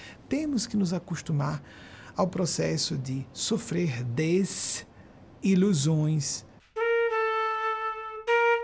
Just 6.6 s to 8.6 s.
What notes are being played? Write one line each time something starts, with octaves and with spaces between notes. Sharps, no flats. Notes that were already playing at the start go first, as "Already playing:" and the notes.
A4
A#4
A4
A#4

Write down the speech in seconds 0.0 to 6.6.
Temos que nos acostumar ao processo de sofrer desilusões,